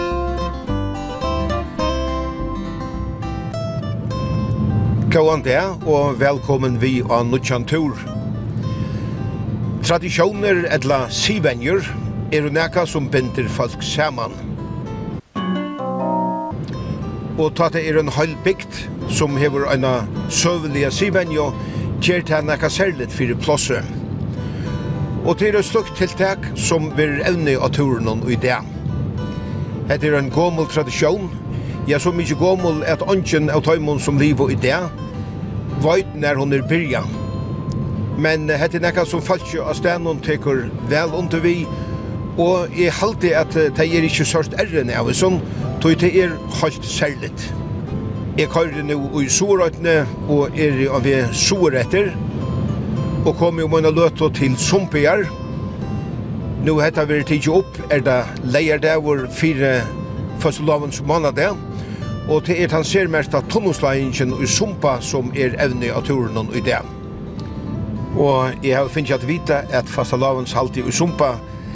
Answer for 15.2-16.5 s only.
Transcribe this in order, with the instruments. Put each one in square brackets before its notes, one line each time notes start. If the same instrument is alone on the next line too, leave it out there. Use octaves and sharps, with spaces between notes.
[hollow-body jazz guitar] G2 A#2 F#3 [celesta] C#6 F#7
[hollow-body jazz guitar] D4
[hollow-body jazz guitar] B1 [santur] C4
[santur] C#4 D#4 D#5 [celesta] E5 A#5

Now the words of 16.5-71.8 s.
Og ta det er en halvbygd som hever eina søvelige sivenjo, gjer det neka særligt fyrir plåse. Og det er et slukt tiltak som vil evne av turen i det. Det er en gommel tradisjon, ja, så mykje gommel at ongen av tøymon som liv og i det, veit når hon er byrja. Men hette nekka som falskje av stenon teker vel under vi, og jeg halte at det er ikke sørst erren av sånn, tog det er halt særligt. Jeg kører nå i Sorøytene og er av Sorøyter, og kom jo mine løte til Sumpier. Nå hette vi tidlig opp, er det leierdavur fire fastelavns måneder, og til er han ser mest av tunnelslagingen i Sumpa som er evne av turen i det. Og jeg har finnet at vita at fasta halte halti i Sumpa